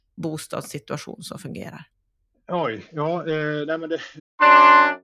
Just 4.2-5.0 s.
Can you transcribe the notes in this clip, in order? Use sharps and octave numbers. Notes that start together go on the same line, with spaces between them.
F#2 D4 C6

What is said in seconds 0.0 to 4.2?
bostadssituation som fungerar? Oj, ja, eh, nej, men det,